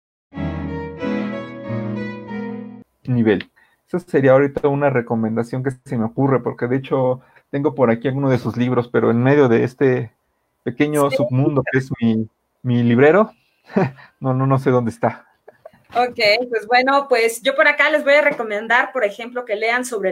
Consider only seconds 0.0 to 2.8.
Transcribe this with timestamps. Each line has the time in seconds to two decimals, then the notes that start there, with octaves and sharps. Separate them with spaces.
0.35 E2 D#3 G3 C#4 E4
0.68 A#4
0.99 B2 G#3 C#4 E4 B4
1.32 C#5
1.63 A#2 G#3 D#4 C#5
1.96 B4
2.27 A#2 G#3 B3 A#4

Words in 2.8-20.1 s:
nivel. Esa sería ahorita una recomendación que se me ocurre, porque de hecho tengo por aquí alguno de sus libros, pero en medio de este pequeño submundo que es mi, mi librero, no, no, no sé dónde está. Ok, pues bueno, pues yo por acá les voy a recomendar, por ejemplo, que lean sobre